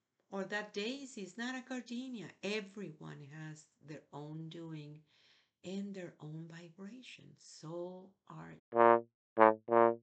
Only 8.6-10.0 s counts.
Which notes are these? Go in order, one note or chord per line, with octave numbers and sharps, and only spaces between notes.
A#2
A2
A#2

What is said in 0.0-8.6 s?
or that daisy is not a gardenia. Everyone has their own doing and their own vibration. So are